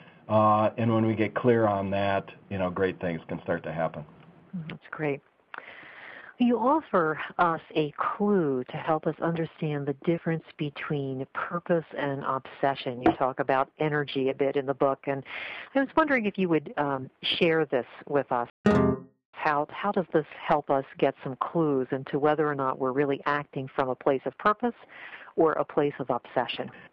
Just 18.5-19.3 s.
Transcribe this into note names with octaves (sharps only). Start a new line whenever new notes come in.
F2 C3 G#3